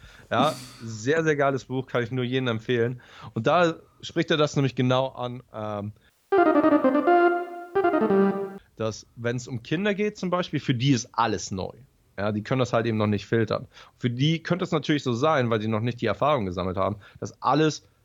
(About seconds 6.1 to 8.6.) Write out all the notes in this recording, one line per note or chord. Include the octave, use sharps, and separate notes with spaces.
G4
F4
D#4
D4
D#4
D4
C4
D4
F4
G4
F4
D#4
A3
G3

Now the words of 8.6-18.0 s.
dass wenn es um Kinder geht zum Beispiel, für die ist alles neu. Ja, die können das halt eben noch nicht filtern. Für die könnte es natürlich so sein, weil sie noch nicht die Erfahrung gesammelt haben, dass alles